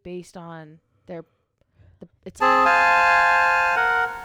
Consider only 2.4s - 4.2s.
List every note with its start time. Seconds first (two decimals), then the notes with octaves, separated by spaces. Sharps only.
2.41 C4 G#4 A5
2.65 C5 F5 G#5 A5
3.76 A#4 F#5